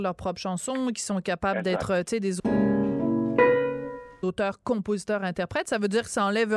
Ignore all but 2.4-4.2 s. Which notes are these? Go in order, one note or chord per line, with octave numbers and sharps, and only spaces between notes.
C2 G#2 C#3 A#3 C#4
A#2 E4
B4 F6 A#6